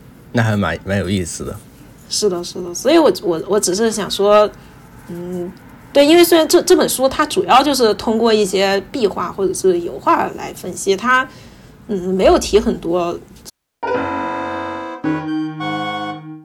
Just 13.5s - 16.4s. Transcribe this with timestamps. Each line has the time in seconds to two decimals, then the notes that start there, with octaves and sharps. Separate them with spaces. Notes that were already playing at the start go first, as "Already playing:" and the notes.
13.83 A#4 B4
13.94 F#1 B3 E4 C5
15.04 F2 D#3 B4 C#5
15.27 G6
15.60 G#2 F#5 C#6